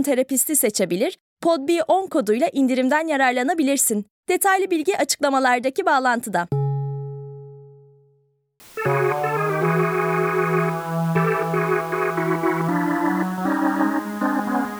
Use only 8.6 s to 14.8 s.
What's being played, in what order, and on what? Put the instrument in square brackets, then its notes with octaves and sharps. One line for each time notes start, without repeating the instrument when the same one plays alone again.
[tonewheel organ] A4
[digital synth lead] C#3 [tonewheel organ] F#4 G#4
[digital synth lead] D3
[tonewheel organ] A4
[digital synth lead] D#3 [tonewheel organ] G#4
[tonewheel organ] G4
[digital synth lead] E3 [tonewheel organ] F#4 G#4
[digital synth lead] E3 [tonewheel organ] G4 A4
[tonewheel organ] F#4 G#4
F#4 G#4
E4 F#4
E4 F#4
[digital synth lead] F3 [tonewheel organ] D4 E4
[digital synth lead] F#3
F#3
[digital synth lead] G3 [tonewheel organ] C#4 D#4
[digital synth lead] G#3
[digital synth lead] G#3 [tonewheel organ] C4 D4
[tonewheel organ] B3 C#4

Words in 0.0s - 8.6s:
terapisti seçebilir, podb10 koduyla indirimden yararlanabilirsin. Detaylı bilgi açıklamalardaki bağlantıda.